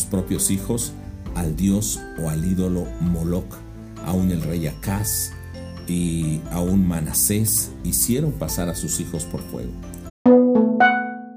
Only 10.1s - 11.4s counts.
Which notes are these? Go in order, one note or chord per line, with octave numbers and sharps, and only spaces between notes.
B3
A3
F#5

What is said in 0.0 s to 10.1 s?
propios hijos, al dios o al ídolo Moloch. Aún el rey Acaz y aún Manasés hicieron pasar a sus hijos por fuego.